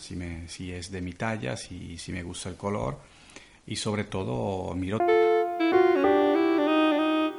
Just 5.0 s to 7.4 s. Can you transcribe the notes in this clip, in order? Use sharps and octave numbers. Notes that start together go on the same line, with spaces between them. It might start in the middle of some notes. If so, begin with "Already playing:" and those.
Already playing: F4
A4
E4
F4 F#4
C#4
D4 G4
E4
D4
D#4
D4
D#4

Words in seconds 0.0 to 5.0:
si, es de mi talla, si, me gusta el color y sobre todo miro